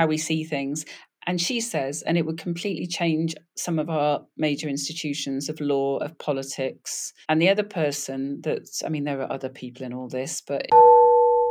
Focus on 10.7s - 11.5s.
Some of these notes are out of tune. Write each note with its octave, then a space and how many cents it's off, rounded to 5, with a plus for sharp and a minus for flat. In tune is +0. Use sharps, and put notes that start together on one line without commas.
B4 -40 A5 +0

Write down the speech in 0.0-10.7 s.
how we see things. And she says, and it would completely change some of our major institutions of law, of politics. And the other person that's, I mean, there are other people in all this, but